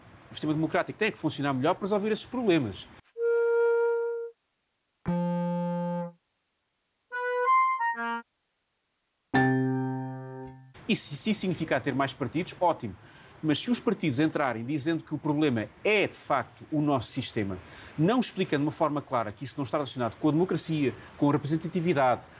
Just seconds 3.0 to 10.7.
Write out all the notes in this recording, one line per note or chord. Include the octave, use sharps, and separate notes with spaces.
A#4
F3
B4
C6
A#5
A#3
C3 G5 A6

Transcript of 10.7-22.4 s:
E se isso significar ter mais partidos, ótimo. Mas se os partidos entrarem dizendo que o problema é de facto o nosso sistema, não explicando de uma forma clara que isso não está relacionado com a democracia, com a representatividade,